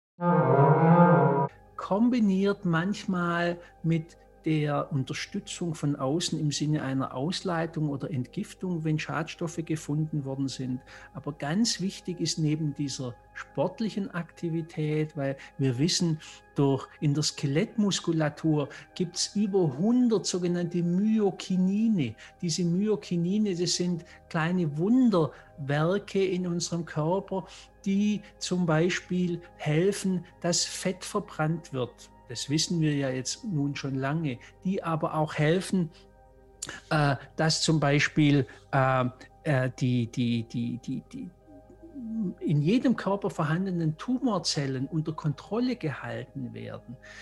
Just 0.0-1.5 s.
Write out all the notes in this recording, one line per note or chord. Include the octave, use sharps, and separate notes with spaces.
F3
D#3
C3
C#3
D#3
E3
F3
D#3
C#3
C#3